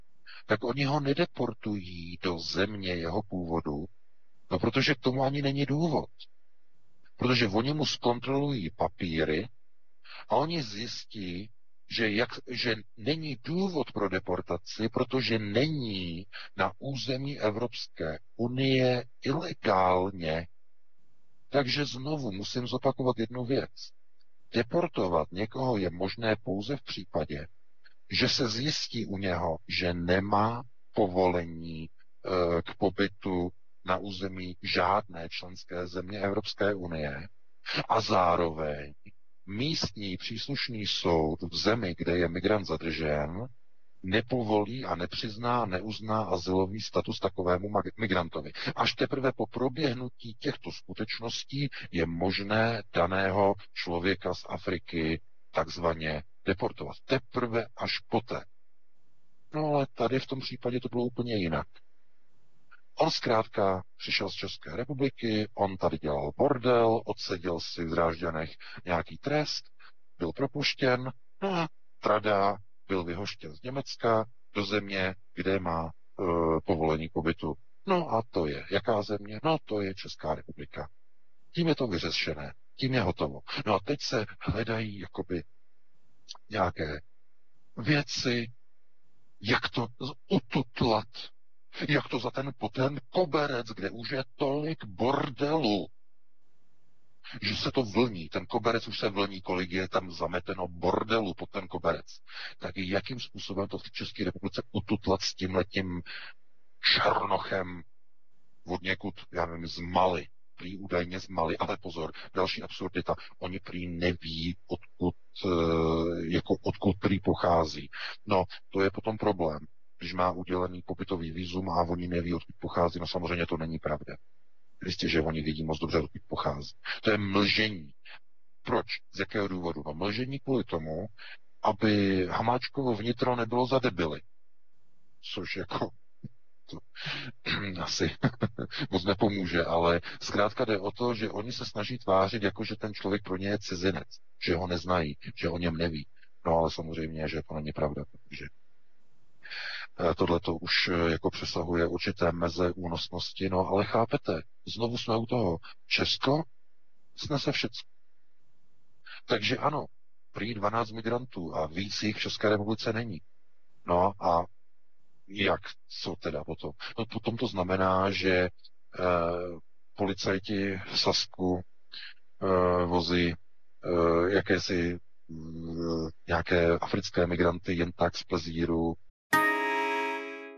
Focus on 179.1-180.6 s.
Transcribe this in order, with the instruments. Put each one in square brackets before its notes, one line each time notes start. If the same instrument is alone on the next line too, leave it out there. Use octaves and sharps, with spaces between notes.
[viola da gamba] C#4 E4 G#4 [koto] D#4 [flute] A#5 [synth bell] A#6